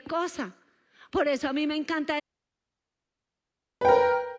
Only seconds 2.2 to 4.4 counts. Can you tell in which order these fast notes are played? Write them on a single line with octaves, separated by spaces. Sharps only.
B4 G5 A#4